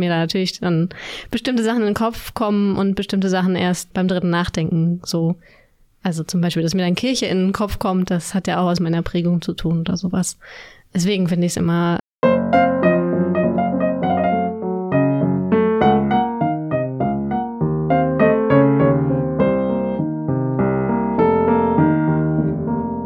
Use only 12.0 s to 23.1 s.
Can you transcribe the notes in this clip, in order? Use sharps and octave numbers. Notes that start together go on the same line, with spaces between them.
F#1 C5
C4 F5
F3 D#5
F#2
D#5
F#1
F5
C4
D#5
F#2 F#5
F5
D#5
F5
A3
F#3
C#3 D#5
F#2
A3
C#2 F#5
A#3 F#5
D#3 F5
C3 D#5
C#2 F5
A#3 F#5
D#2
C4 F5
A3 D#5
C#3 C#5
D#2 C#5
C4
C2 C5
A#3
D#3
C3
C2
A#3
F1 A4
A#3
D#3
D#2
F1
A#3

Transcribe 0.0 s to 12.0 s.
mir da natürlich dann bestimmte Sachen in den Kopf kommen und bestimmte Sachen erst beim dritten Nachdenken so. Also zum Beispiel, dass mir dann Kirche in den Kopf kommt, das hat ja auch aus meiner Prägung zu tun oder sowas. Deswegen finde ich es immer